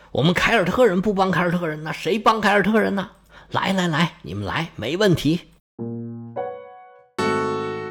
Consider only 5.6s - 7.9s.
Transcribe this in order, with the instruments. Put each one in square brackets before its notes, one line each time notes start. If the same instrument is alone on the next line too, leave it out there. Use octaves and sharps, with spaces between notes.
[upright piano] A#2
B4 C#5 F#5
[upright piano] G#1 A3 C4 [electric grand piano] F#4 A4 F#5